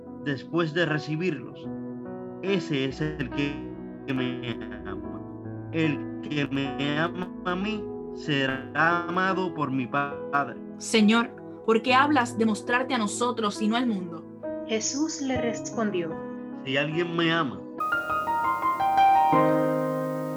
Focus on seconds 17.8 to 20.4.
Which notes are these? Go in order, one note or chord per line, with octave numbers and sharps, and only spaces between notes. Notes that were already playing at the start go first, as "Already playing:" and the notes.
Already playing: D#6
F6
D#6
A#5
C6
C6
G5
G5
A#5
D#3 C4 D#4 C6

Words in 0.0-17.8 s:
después de recibirlos, ese es el que me ama. El que me ama a mí será amado por mi Padre. Señor, ¿por qué hablas de mostrarte a nosotros y no al mundo? Jesús le respondió, Si alguien me ama,